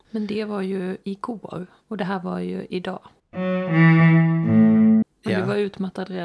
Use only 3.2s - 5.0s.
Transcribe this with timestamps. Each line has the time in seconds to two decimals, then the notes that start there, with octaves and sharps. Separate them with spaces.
3.35 F#3
3.71 E3
4.44 A2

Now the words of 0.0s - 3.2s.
Men det var ju igår. Och det här var ju idag.